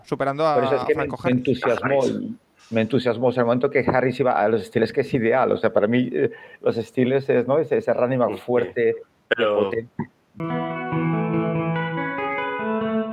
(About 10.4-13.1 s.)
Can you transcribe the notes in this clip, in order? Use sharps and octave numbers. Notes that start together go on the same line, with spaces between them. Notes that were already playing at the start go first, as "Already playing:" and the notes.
Already playing: E3
B3
F#4
E3
A3
E3
E3
B4
C#4
G#4
B4
A3
A3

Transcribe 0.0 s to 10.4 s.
superando a, Por eso es que a me, Franco me Harris. entusiasmó. Me entusiasmó. O sea, el momento que Harris iba a los Steelers, que es ideal. O sea, para mí, eh, los Steelers es, ¿no? Ese, ese running back fuerte, Pero, potente.